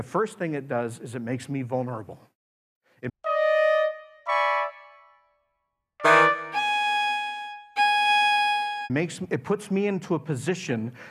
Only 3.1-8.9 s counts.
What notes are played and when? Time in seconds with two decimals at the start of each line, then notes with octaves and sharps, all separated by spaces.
3.26 D5 D#5
4.28 D5 E5 G#5 B5 C#6
6.03 D#3 E3 D5
6.54 G#5
7.76 G#5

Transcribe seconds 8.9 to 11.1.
makes, it puts me into a position